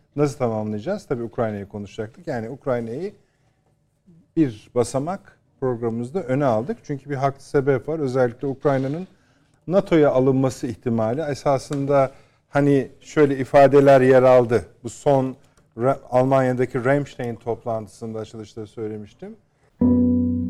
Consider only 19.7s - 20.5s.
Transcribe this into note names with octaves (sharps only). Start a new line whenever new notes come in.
F#2 B3